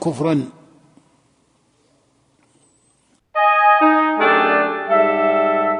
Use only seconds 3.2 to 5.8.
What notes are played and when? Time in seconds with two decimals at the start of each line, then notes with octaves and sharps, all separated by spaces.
3.36 D#5 G#5
3.81 D#4
4.19 F#2 A3 D4 G4 G#4 D5
4.90 G#2 G3 A4 E5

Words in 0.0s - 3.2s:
كفرا.